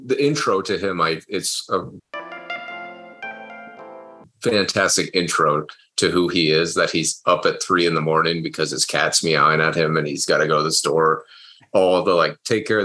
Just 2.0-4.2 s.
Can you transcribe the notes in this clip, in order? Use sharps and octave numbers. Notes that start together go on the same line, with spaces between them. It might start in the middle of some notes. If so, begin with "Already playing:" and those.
F3 C4 E4 D5
F5
F5
A2 F3 C4 F5
A2 E3 A3 C4 G5
F5
C3 E3 A3 C4 E4